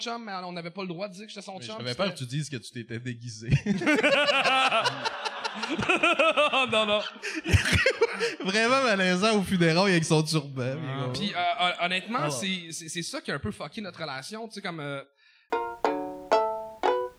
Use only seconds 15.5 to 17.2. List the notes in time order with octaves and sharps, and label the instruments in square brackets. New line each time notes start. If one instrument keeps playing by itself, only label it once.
[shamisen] F4 A#4
D3 F#3
A3 E5
F#4 G#4 B4